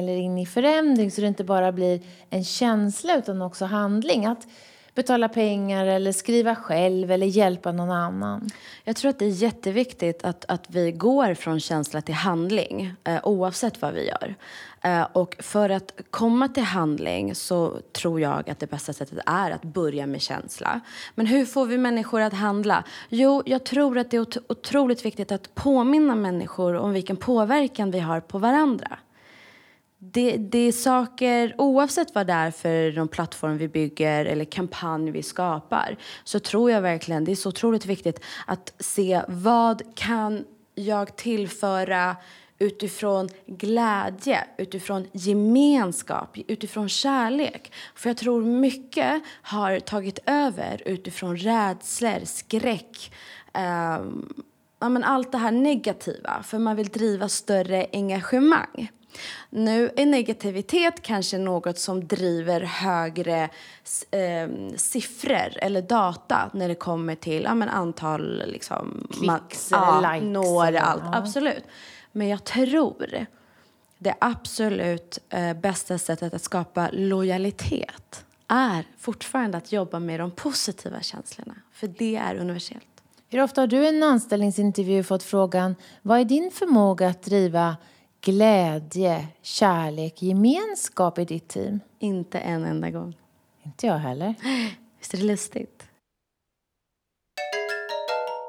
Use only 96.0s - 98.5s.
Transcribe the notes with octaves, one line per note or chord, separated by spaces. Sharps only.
D5 F#5 C#7 E7
G#4 E5 B5 G#6 C7
F6 G#6 A6 E7
D5 D#5 A#5
B4 D#5 F5 A5 F6
A#5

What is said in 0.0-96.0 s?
eller in i förändring så det inte bara blir en känsla utan också handling? Att betala pengar eller skriva själv eller hjälpa någon annan? Jag tror att det är jätteviktigt att, att vi går från känsla till handling eh, oavsett vad vi gör. Eh, och för att komma till handling så tror jag att det bästa sättet är att börja med känsla. Men hur får vi människor att handla? Jo, jag tror att det är otroligt viktigt att påminna människor om vilken påverkan vi har på varandra det, det är saker, oavsett vad det är för de plattform vi bygger eller kampanj vi skapar, så tror jag verkligen det är så otroligt viktigt att se vad kan jag tillföra utifrån glädje, utifrån gemenskap, utifrån kärlek. För jag tror mycket har tagit över utifrån rädslor, skräck, um, ja, men allt det här negativa, för man vill driva större engagemang. Nu är negativitet kanske något som driver högre eh, siffror eller data när det kommer till ja, men antal liksom, Klicks man, ja, likes. Når allt. Ja. Absolut. Men jag tror det absolut eh, bästa sättet att skapa lojalitet är fortfarande att jobba med de positiva känslorna. För det är universellt. Hur ofta har du i en anställningsintervju fått frågan vad är din förmåga att driva glädje, kärlek, gemenskap i ditt team? Inte en enda gång. Inte jag heller. Visst är det lustigt?